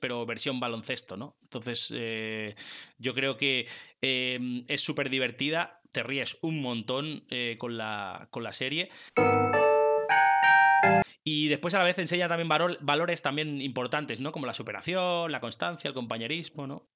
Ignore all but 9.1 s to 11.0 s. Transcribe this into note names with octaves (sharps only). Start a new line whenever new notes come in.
G#1 D#3 B3 A#4 E6 C#7
A4 D5 A5
G5 G#5 A#5 F#6 C#7
G5 A#5
A1 G3 F5 G#5 A5 C7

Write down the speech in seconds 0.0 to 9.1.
Pero versión baloncesto, ¿no? Entonces, eh, yo creo que eh, es súper divertida. Te ríes un montón eh, con, la, con la serie.